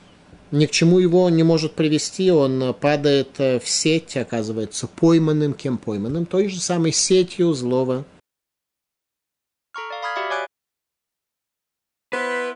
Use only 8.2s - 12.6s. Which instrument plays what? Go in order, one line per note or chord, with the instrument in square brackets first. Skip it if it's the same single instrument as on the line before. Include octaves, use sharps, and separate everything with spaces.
[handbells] A4 A#5 C#6 F6
D5 F5
F5 B5 D#6 F6 G#6 B6
F#4 G4 D5 E5 F5 B5
C#5 D5 G#5 D6 F#6 D7
[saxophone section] B3 E4 C5 [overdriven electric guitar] B4